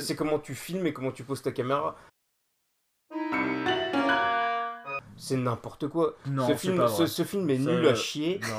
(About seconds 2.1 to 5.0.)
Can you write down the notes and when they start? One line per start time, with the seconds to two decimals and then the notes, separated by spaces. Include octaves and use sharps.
3.12 D#4 E4
3.32 C2 E6 C#7
3.66 F#4 E5 A6 F#7
3.93 A#3 C#4
4.09 B5 F#6 G#6
4.85 C#3 D#6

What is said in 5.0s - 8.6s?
C'est n'importe quoi. Non, ce, film, ce, ce, film est nul à chier.